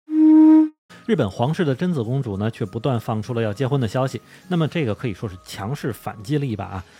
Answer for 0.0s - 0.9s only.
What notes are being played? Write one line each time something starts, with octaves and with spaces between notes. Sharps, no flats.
D#4